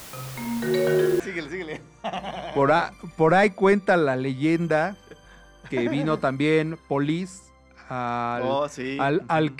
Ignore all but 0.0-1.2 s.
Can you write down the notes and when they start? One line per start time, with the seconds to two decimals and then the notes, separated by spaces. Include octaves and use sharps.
0.13 C3
0.37 A#3
0.62 D#3 F#4 A#4
0.74 A#4 C#5
0.87 D#3 F#4 A#4
0.99 F4 G#4